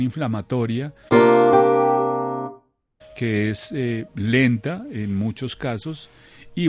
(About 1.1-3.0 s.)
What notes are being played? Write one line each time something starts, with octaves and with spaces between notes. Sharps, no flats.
C3 A#3 D4 F4
G4